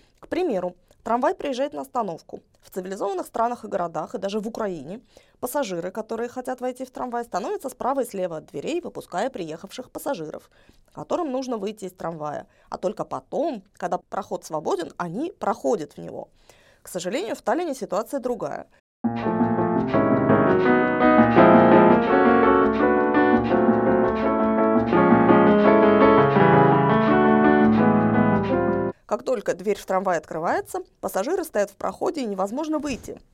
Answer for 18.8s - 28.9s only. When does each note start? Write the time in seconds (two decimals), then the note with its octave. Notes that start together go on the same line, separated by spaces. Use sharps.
19.04 A#2
19.23 F3 A3
19.40 A#2
19.58 F3 A3
19.76 C3
19.94 D#3 G#3 C#4 E4
20.12 C3
20.29 D#3 G#3 C#4 E4
20.47 F#3
20.65 B3 D#4
20.82 F#3
21.00 B3 D#4
21.18 A#2
21.36 F3 G#3 C4 E4
21.54 A#2
21.71 F3 G#3 C4 E4
21.90 A#3
22.07 C#4 F#4 A4
22.25 A#3
22.43 C#4 F#4 A4
22.62 A3
22.79 D4 F#4 B4
22.97 A3
23.14 D4 F#4 B4
23.33 A#2
23.50 F#3 A3 C4 F4
23.68 A#2
23.86 F#3 A3 C4 F4
24.03 A3
24.22 C#4 E4 A4
24.40 A3
24.57 C#4 E4 A4
24.75 A#2
24.93 F3 G#3 C#4
25.11 A#2
25.28 F3 G#3 C#4
25.47 G#3
25.64 C#4 E4 A4
25.82 G#3
26.01 C#4 E4 A4
26.18 C#3
26.36 E3 G3
26.53 C#3
26.71 E3 G3
26.89 A3
27.07 D4 F#4
27.25 A3
27.43 D4 F#4
27.60 A2
27.78 E3 G#3 B3
27.96 A2
28.14 E3 G#3 B3
28.32 G3
28.50 C4 F4
28.67 G3